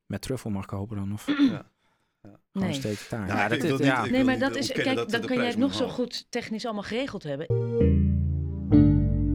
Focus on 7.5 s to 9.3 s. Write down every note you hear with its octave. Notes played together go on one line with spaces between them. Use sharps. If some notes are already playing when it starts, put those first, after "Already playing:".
Already playing: A#2 G4 A#4
E2 C#3 E3 G3
A1 G2 D3 A3 D4